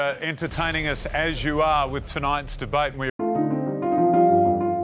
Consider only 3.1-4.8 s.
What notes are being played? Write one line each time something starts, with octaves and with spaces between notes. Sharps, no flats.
A3 F4
D3 D#4
C4
G3
C4 F4
D#4
F3 F4
G3 F4
G2
F2
F4